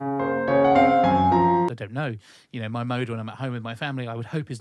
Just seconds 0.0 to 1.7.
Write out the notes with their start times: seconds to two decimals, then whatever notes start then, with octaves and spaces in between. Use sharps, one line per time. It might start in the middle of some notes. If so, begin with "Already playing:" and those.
Already playing: C#3
0.19 A#3 C5
0.48 C#3 C#5
0.64 F#5
0.75 C4 F5
1.03 F#2 G#5
1.31 F3 A#5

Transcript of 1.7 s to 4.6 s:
I don't know. You know, my mode when I'm at home with my family, I would hope is